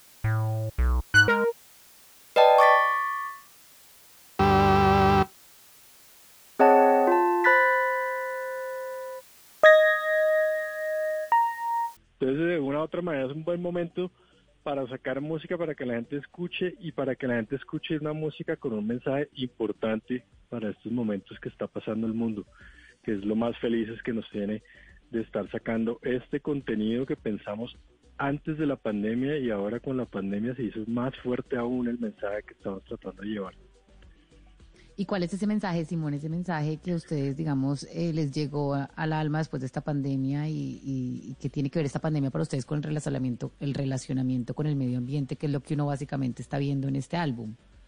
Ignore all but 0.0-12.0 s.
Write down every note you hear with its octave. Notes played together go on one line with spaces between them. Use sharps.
A2
B1
G#2 F#6
G#3 A#4
B4 D5 D#5 G5 A5
C#6 D6 A6 B6
D2 G2 G3 G4 E6
C4 G#4 C#5 D#5 F#5 A5
F4 A5
C5 B5 F#6 A6 B6
D#5 G#6 A#6
A#5